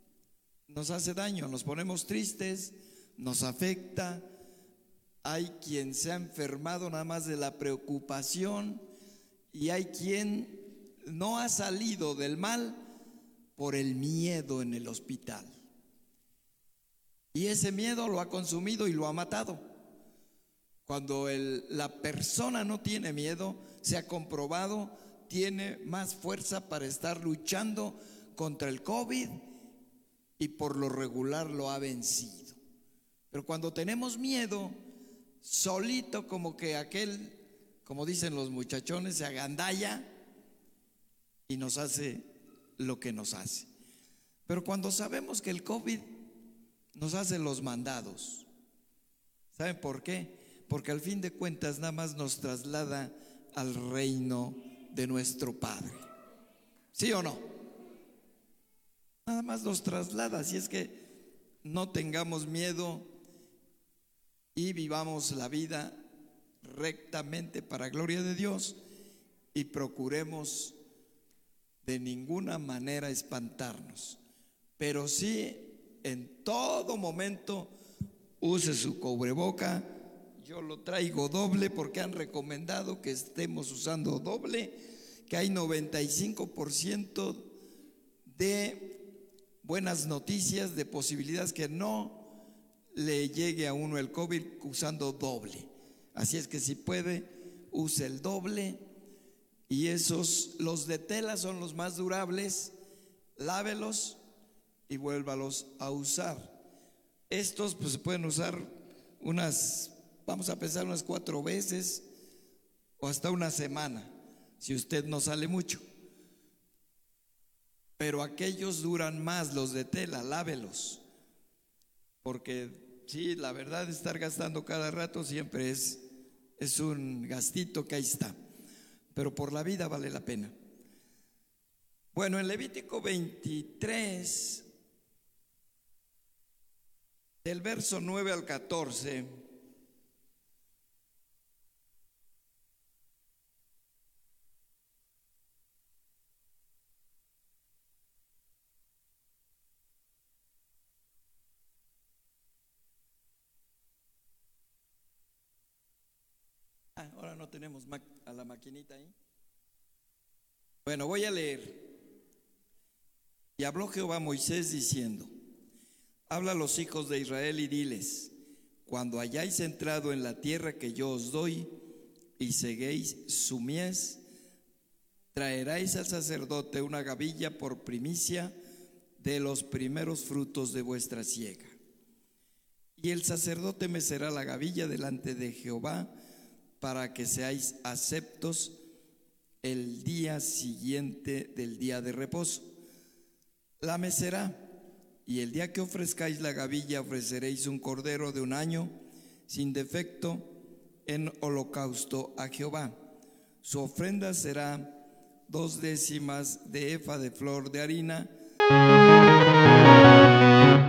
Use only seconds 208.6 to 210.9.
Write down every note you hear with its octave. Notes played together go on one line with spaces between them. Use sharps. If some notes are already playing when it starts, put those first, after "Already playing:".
Already playing: G#4
C#3
G#3
D#3
G#4
D#3 A#4
B4
D#3
A#4
B2 G#4
C#4 A#4
B2 F#4
B2
B3
C#3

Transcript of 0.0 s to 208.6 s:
nos hace daño, nos ponemos tristes, nos afecta. Hay quien se ha enfermado nada más de la preocupación y hay quien no ha salido del mal por el miedo en el hospital. Y ese miedo lo ha consumido y lo ha matado. Cuando la persona no tiene miedo, se ha comprobado tiene más fuerza para estar luchando contra el COVID y por lo regular lo ha vencido. Pero cuando tenemos miedo, solito como que aquel como dicen los muchachones, se agandalla y nos hace lo que nos hace. Pero cuando sabemos que el COVID nos hace los mandados, ¿saben por qué? Porque al fin de cuentas nada más nos traslada al reino de nuestro Padre. ¿Sí o no? Nada más nos traslada, así es que no tengamos miedo y vivamos la vida rectamente para gloria de Dios y procuremos de ninguna manera espantarnos, pero sí en todo momento use su cubreboca. Yo lo traigo doble porque han recomendado que estemos usando doble, que hay 95% de buenas noticias, de posibilidades que no le llegue a uno el COVID usando doble. Así es que si puede, use el doble. Y esos, los de tela son los más durables. Lávelos y vuélvalos a usar. Estos pues se pueden usar unas, vamos a pensar unas cuatro veces o hasta una semana, si usted no sale mucho. Pero aquellos duran más, los de tela, lávelos. Porque sí, la verdad, estar gastando cada rato siempre es es un gastito que ahí está, pero por la vida vale la pena. Bueno, en Levítico 23, del verso 9 al 14, Ah, ahora no tenemos a la maquinita ahí. Bueno, voy a leer. Y habló Jehová a Moisés diciendo, habla a los hijos de Israel y diles, cuando hayáis entrado en la tierra que yo os doy y seguéis su mies, traeráis al sacerdote una gavilla por primicia de los primeros frutos de vuestra siega. Y el sacerdote mecerá la gavilla delante de Jehová para que seáis aceptos el día siguiente del día de reposo. La mecerá, y el día que ofrezcáis la gavilla ofreceréis un cordero de un año sin defecto en holocausto a Jehová. Su ofrenda será dos décimas de efa de flor de harina